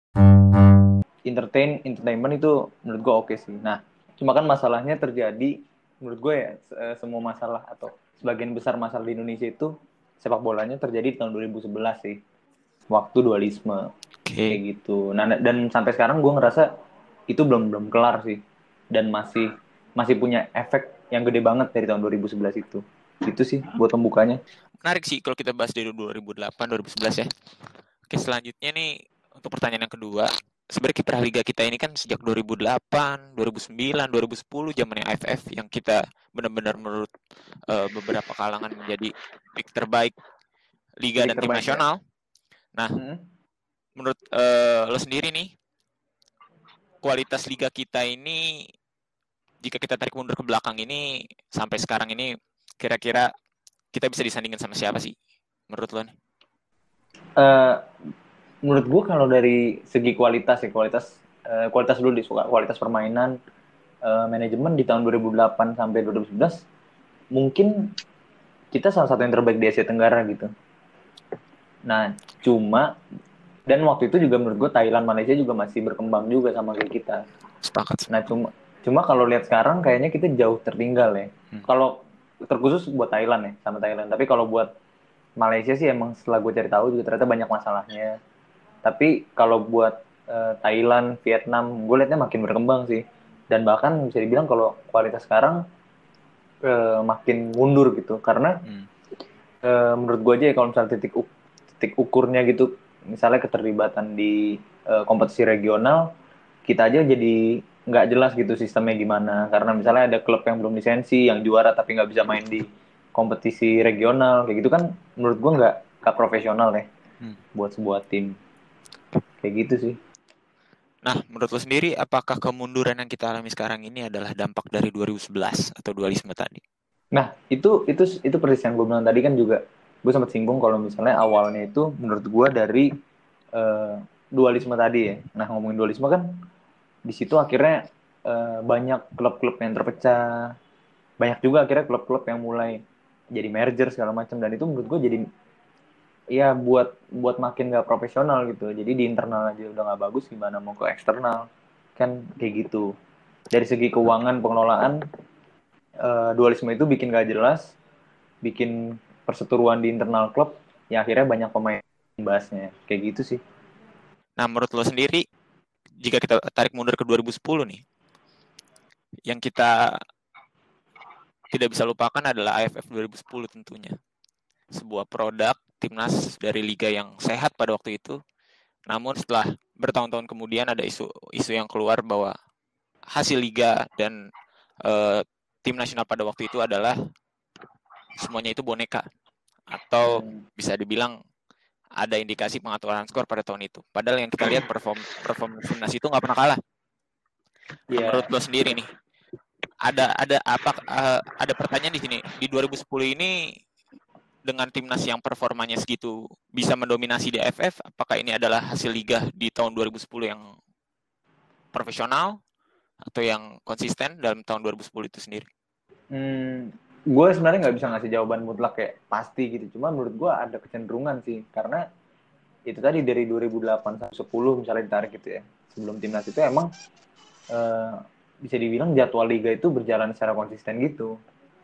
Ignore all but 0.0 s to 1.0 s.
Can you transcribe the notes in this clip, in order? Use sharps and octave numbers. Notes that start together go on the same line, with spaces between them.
G2
G2